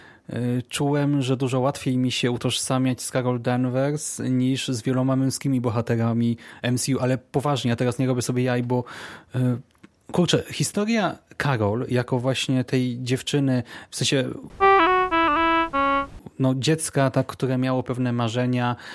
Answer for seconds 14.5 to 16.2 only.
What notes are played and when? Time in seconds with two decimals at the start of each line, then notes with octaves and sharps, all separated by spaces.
14.61 G4
14.79 E4
14.87 F#4
15.12 E4
15.28 D4
15.37 E4
15.74 C#4